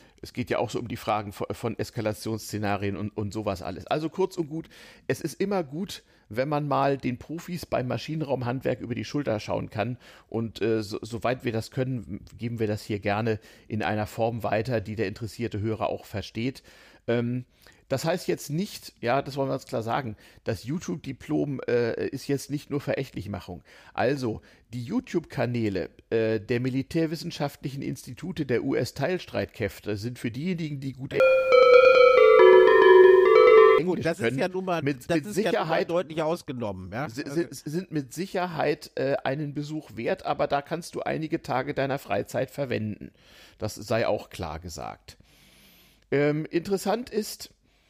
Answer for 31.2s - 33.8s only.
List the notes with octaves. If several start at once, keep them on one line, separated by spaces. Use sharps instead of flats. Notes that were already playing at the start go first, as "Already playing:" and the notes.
Already playing: C5
B4
B4
C5
C5
B4
A4
F#4
F#4
G4
F#4
G4
A4
B4
A4
G4